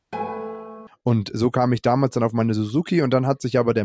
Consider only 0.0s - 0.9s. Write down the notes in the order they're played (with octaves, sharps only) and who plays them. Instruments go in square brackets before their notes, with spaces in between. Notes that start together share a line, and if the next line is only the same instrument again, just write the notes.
[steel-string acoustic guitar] A3 [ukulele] B4 G#5